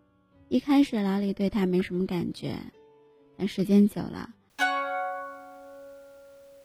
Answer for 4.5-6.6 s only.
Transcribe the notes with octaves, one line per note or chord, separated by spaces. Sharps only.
C#4 C#5 F#5 C#6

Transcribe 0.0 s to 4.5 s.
一开始老李对她没什么感觉，但时间久了，